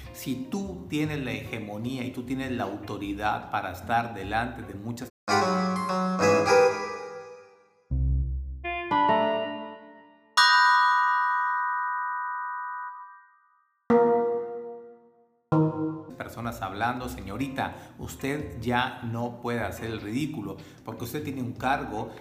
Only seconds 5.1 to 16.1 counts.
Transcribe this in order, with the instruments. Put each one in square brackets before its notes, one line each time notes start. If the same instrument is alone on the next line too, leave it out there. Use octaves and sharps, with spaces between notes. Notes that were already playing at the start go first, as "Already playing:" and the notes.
[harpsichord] G#2 F4 G4 F#5 B5
F#3
C6
F#3
A1 G#2 E3 G#4 E5
G4 G#4 A#4 B4
[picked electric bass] C2
[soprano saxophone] F4
[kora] D4 [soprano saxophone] B5
[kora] A3 [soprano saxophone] A#5
[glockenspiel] B5 D6 D#6 F#6 G6 A#6
[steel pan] A#3
D#3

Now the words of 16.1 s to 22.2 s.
personas hablando, señorita, usted ya no puede hacer el ridículo porque usted tiene un cargo